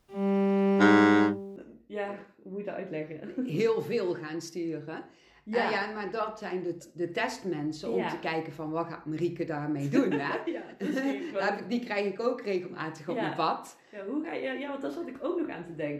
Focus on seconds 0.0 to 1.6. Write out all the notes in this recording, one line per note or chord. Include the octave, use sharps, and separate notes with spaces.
G3
G#2